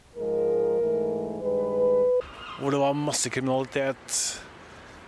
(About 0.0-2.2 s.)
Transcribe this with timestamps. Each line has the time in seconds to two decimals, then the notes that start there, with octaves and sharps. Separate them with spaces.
0.16 G#2 F3 G#3 A#4
0.79 G#2 E3 A3
1.42 G2 D#3 G#3 B4